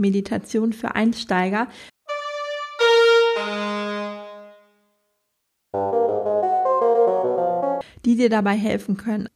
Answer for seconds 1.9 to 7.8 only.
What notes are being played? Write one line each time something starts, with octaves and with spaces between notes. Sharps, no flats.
D5
A#4
G#3
G2
A#3
G#2
G#3
F#4
C5
A#3
A#3
F#3
B2
F3
C#4